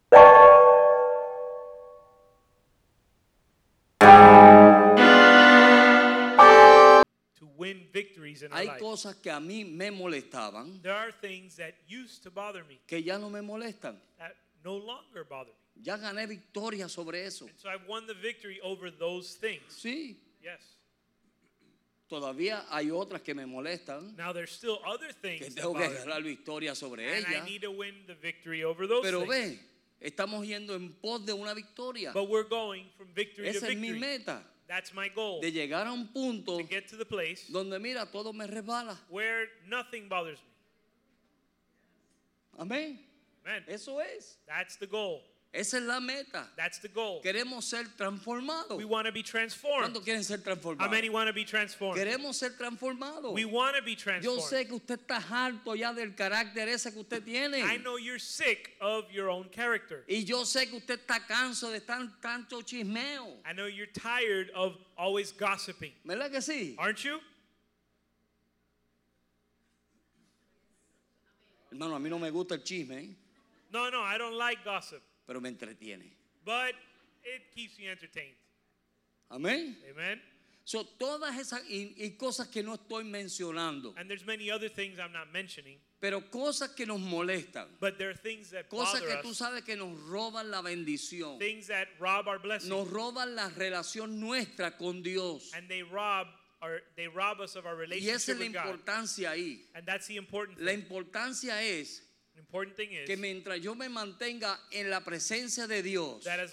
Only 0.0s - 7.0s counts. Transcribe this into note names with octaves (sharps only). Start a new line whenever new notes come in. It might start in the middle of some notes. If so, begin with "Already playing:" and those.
B4 D5 D#5 G5 A5 C#6
G#2 G3
B3 D4 F4
C4 G4 A4 D5 G5 G#5 D6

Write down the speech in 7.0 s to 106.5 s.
to win victories in our Hay life. cosas que a mí me molestaban There are things that used to bother me que ya no me molestan. that no longer bother me. Ya gané victoria sobre eso. And so I've won the victory over those things. Sí, Yes. todavía hay otras que me molestan, Now there's still other que things that tengo que bother me, ganar victoria sobre and I ellas. need to win the victory over those Pero things. ve, estamos yendo en pos de una victoria. But we're going from victory to Esa es mi victory. meta, That's my goal. de llegar a un punto To get to the place donde mira, todo me resbala. where nothing bothers me. Amén. Eso es. that's the goal. Esa es la meta. That's the goal. Queremos ser transformados. We want to be transformed. ¿Cuántos quieren ser How transformados? many want to be transformed? Queremos ser transformados. We want to be Yo transformed. sé que usted está harto ya del carácter ese que usted tiene. I know you're sick of your own character. Y yo sé que usted está canso de tan, tanto chismeo. I know you're tired of always gossiping. ¿Verdad que sí? Aren't you? Hermano, a mí no me gusta el chisme, ¿eh? No, no, I don't like gossip, pero me entretiene. but it keeps me entertained. Amén. Amen. So, todas esas y, y cosas que no estoy mencionando, And there's many other things I'm not mentioning, pero cosas que nos molestan, but there are things that cosas que tú sabes que nos roban la bendición, things that rob our blessing, nos roban la relación nuestra con Dios. and they rob our, they rob us of our Y esa relationship es la importancia ahí. And that's the important La importancia es important thing que is mientras yo me mantenga en la presencia de Dios, that as